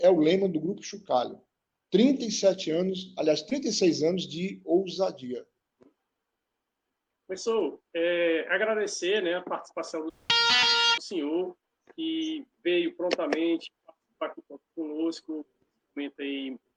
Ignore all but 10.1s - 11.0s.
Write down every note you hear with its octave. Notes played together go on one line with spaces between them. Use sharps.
A#4
B3
A#4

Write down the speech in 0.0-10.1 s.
é o lema do Grupo Chocalho. 37 anos, aliás, 36 anos de ousadia. Professor, é, agradecer né, a participação do